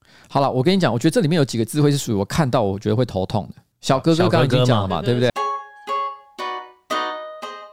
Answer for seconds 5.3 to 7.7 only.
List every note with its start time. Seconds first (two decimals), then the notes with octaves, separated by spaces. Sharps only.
5.36 G#4 C#5 G#5
5.87 G#4 C#5
6.39 D#4 F#4 B4 D5
6.90 D#4 F#4 B4 D5 D#5
7.42 G#4 C5 D#5